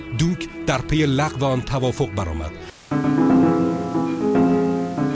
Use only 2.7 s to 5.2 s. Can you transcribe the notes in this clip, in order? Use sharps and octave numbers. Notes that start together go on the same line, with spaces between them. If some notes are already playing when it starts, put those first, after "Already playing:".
D3
D3
E3
F3
E3
E3
G#3
F3
G#3
D3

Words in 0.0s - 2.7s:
دوک در پی لغو آن توافق برآمد.